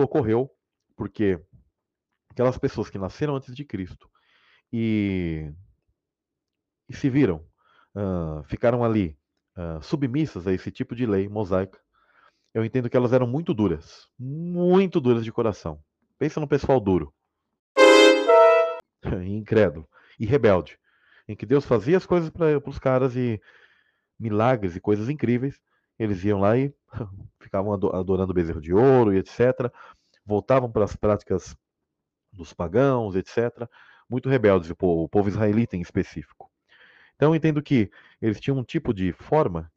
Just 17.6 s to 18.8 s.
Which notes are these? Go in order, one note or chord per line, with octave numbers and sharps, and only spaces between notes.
D4 E4 G4 G#4 B4 C5
A#4 B4 E5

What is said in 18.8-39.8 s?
incrédulo e rebelde, em que Deus fazia as coisas para os caras e milagres e coisas incríveis, eles iam lá e ficavam adorando o bezerro de ouro e etc voltavam para as práticas dos pagãos, etc., muito rebeldes, o povo, o povo israelita em específico. Então eu entendo que eles tinham um tipo de forma